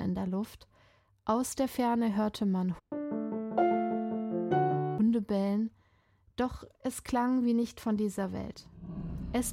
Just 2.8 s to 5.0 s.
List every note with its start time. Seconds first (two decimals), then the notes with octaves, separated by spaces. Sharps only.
2.92 D4
3.11 A3
3.32 A3
3.51 A3
3.58 F4 F5
3.71 A3
3.91 A3
4.11 A3
4.31 F3
4.51 D3 F#4 F#5
4.71 D3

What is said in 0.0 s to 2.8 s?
in der Luft. Aus der Ferne hörte man